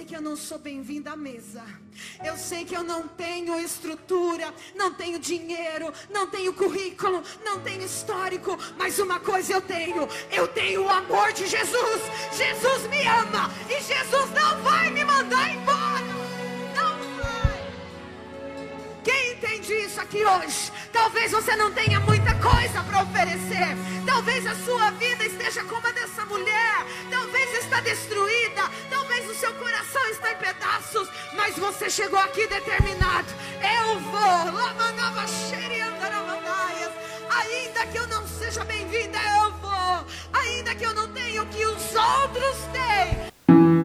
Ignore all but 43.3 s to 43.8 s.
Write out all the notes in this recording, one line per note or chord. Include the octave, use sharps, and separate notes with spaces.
E3